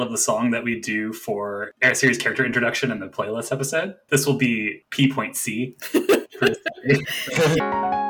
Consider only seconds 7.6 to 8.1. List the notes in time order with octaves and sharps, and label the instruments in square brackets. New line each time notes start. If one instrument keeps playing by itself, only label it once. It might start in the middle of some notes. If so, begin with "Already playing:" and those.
Already playing: [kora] G#3 C#4 F#4
[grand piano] A#5
F#5
G#5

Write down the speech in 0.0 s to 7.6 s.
of the song that we do for our series character introduction in the playlist episode. This will be P point C. for the series.